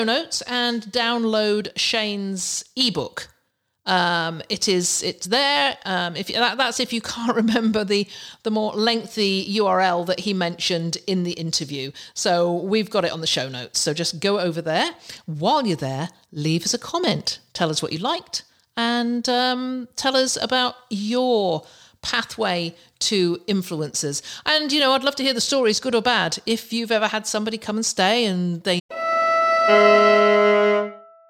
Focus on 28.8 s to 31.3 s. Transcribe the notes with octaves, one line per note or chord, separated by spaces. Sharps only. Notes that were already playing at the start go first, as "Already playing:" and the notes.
E5
G#3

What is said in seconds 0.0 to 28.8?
notes and download Shane's ebook. Um, it is it's there. Um, if that, that's if you can't remember the the more lengthy URL that he mentioned in the interview. So we've got it on the show notes. So just go over there. While you're there, leave us a comment. Tell us what you liked and um, tell us about your pathway to influencers. And, you know, I'd love to hear the stories, good or bad. If you've ever had somebody come and stay and they